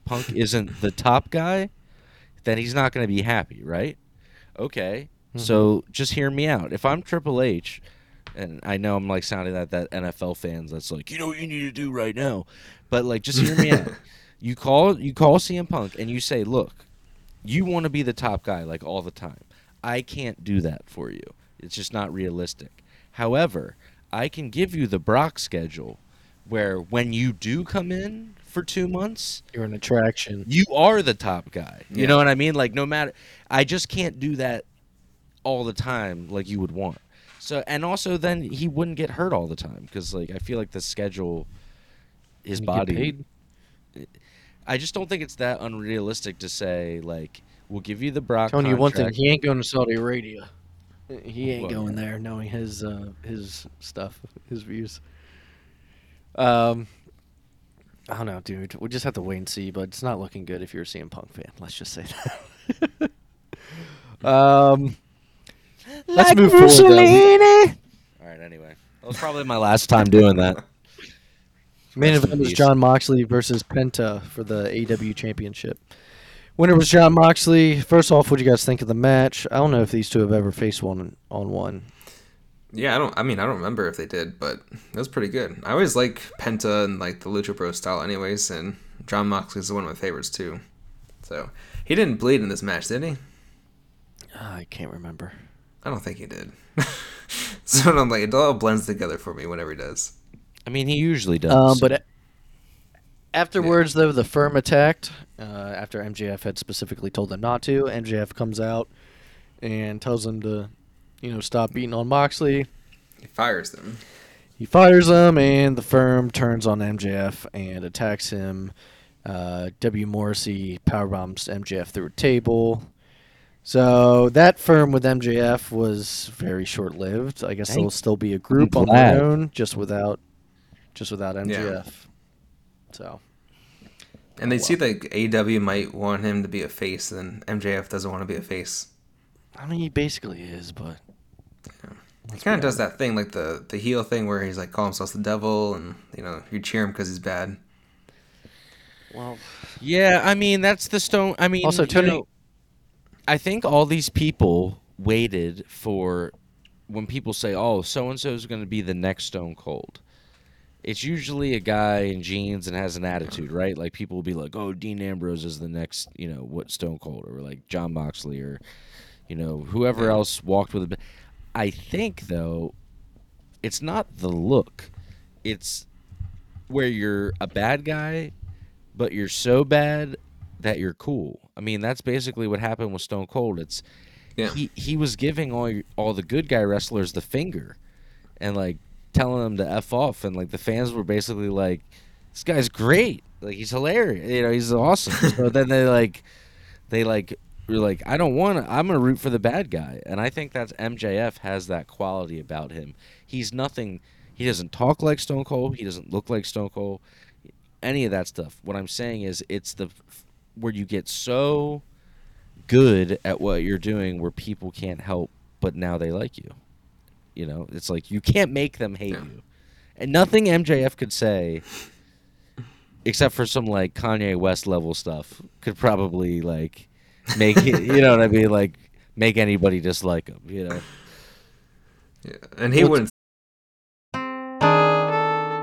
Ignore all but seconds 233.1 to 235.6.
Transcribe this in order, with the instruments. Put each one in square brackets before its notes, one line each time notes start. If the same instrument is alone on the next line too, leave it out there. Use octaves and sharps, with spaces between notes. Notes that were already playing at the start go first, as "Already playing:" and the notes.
[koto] C4
[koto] D#3 D4 [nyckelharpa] G#4
[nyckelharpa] A4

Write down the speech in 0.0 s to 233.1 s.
Punk isn't the top guy, then he's not going to be happy, right? Okay. So mm-hmm. just hear me out. If I'm Triple H and I know I'm like sounding like that NFL fans that's like, you know what you need to do right now, but like just hear me out. You call you call CM Punk and you say, look, you want to be the top guy like all the time. I can't do that for you. It's just not realistic. However, I can give you the Brock schedule where when you do come in for two months, You're an attraction. you are the top guy. You Yeah. know what I mean? Like no matter I just can't do that all the time like you would want. So and also then he wouldn't get hurt all the time because like I feel like the schedule his body paid. I just don't think it's that unrealistic to say like we'll give you the Brock Telling you one thing, he ain't going to Saudi Arabia. He ain't Well, going there, knowing his uh, his stuff, his views. Um, I don't know, dude. We just have to wait and see, but it's not looking good if you're a CM Punk fan. Let's just say that. um, let's move forward. though. All right, anyway. That was probably my last time doing that. Main event was. Jon Moxley versus Penta for the AEW Championship. Winner was Jon Moxley. First off, what do you guys think of the match? I don't know if these two have ever faced one on one. Yeah, I don't. I mean, I don't remember if they did, but it was pretty good. I always like Penta and like the Lucha Bros style, anyways. And Jon Moxley is one of my favorites too. So he didn't bleed in this match, did he? Ah, I can't remember. I don't think he did. so I'm like, it all blends together for me whenever he does. I mean, he usually does. Um, but a- afterwards, though, the firm attacked. Uh, after MJF had specifically told them not to, MJF comes out and tells them to, you know, stop beating on Moxley. He fires them. He fires them, and the firm turns on MJF and attacks him. Uh, W. Morrissey powerbombs MJF through a table. So that firm with MJF was very short-lived. I guess Thank- they'll still be a group on glad. their own, just without, just without MJF. So And they Oh, see that AEW might want him to be a face, and MJF doesn't want to be a face. I mean, he basically is, but He kind of does that thing, like the the heel thing, where he's like, call himself the devil, and you know, you cheer him because he's bad. well, yeah, I mean, that's the stone. I mean, Also, you know, I think all these people waited for when people say, "Oh, so and so is going to be the next Stone Cold." It's usually a guy in jeans and has an attitude, right? Like people will be like, "Oh, Dean Ambrose is the next, you know, what Stone Cold," or like Jon Moxley, or you know, whoever else walked with a. I think though, it's not the look; it's where you're a bad guy, but you're so bad that you're cool. I mean, that's basically what happened with Stone Cold. It's Yeah. he he was giving all all the good guy wrestlers the finger, and like telling them to f off, and like the fans were basically like, "This guy's great. Like he's hilarious. You know, he's awesome." so then they like they like were like, "I don't want to. I'm gonna root for the bad guy," and I think that's MJF has that quality about him. He's nothing. He doesn't talk like Stone Cold. He doesn't look like Stone Cold. Any of that stuff. What I'm saying is, it's the where you get so good at what you're doing where people can't help but now they like you. You know, it's like you can't make them hate Yeah. you. And nothing MJF could say except for some like Kanye West level stuff could probably like make it, you know what I mean, like make anybody dislike him, you know. Yeah. And he Well, wouldn't